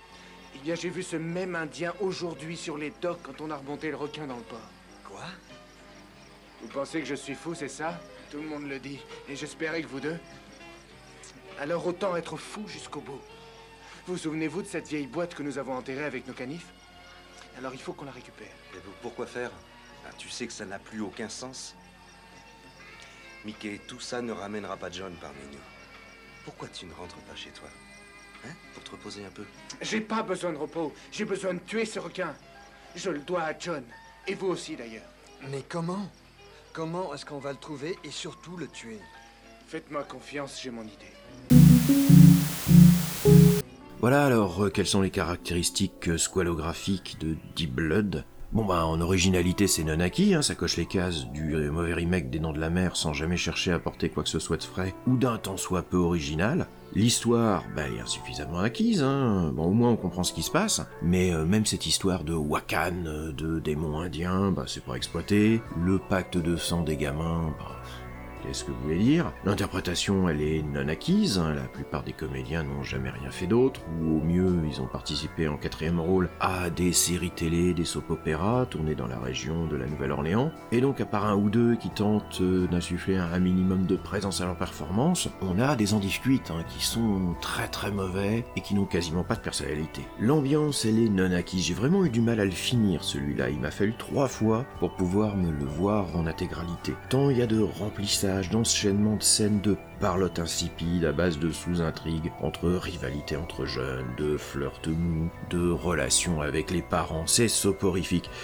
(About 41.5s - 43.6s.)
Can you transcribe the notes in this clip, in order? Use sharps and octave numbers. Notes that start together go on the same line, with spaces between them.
D2 D3 F3 B3
B3
C#4
D2 D3 F3
D2 D3 F3
D2 D3 F3 G#4